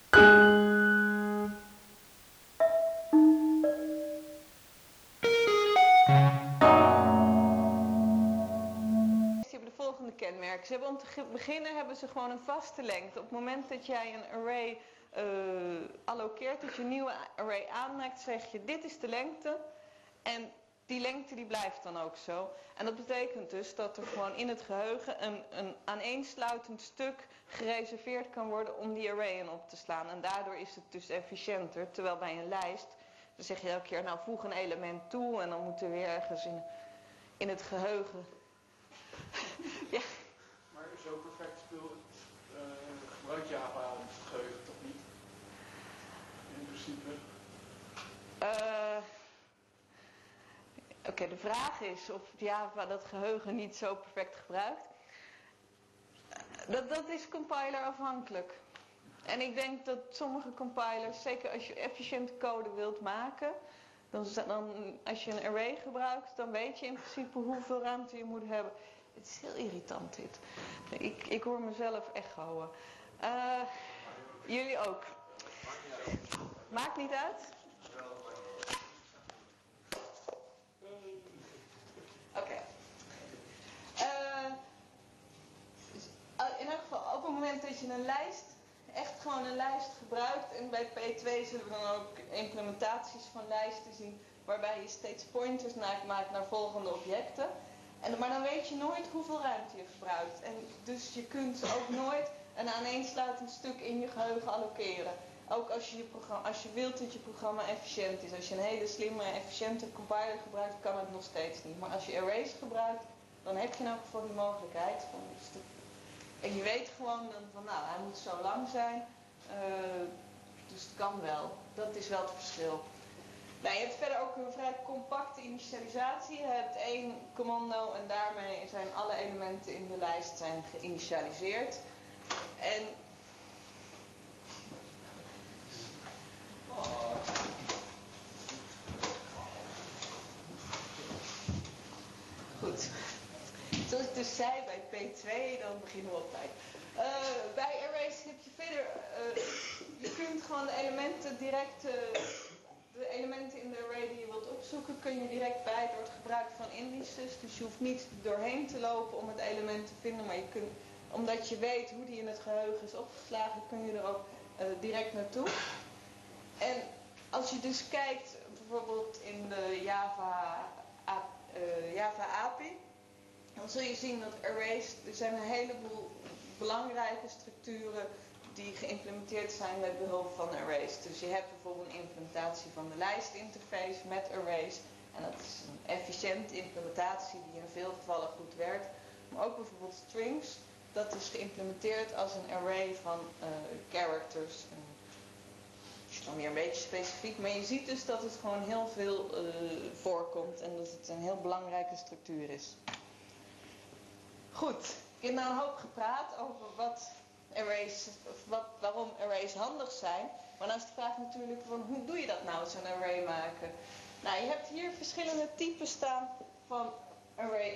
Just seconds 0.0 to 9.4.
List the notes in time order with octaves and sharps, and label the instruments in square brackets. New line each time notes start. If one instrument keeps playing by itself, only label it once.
[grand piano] G#3 G#4 F#6
[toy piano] E5
D#4
D5
[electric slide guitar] A#4
G#4
F#5
C#3
[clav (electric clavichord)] F#2 A#2 F#3 [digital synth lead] A3 [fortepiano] D#4